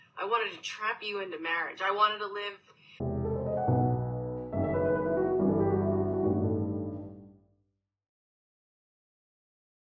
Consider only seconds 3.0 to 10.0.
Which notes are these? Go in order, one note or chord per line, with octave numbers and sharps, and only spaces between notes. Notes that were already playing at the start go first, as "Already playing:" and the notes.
Already playing: E1 E2 C3
A4
C5
D#5
F#5
B1 B2 F#5
F#1 F#2 D#3 E5
E5
B4
B4
B4
E4
F#4
F#4
G1 G2 E3
A4
G4
F#4
E4
F#4
E4
F#4
A1 G2 D#3 F#4
A4